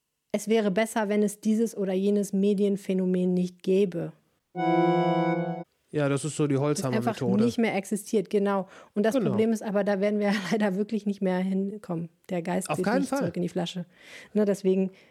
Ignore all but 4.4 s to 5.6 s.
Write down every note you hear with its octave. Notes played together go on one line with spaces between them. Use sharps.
E3 F3 E4 F#5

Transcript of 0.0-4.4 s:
es wäre besser, wenn es dieses oder jenes Medienphänomen nicht gäbe.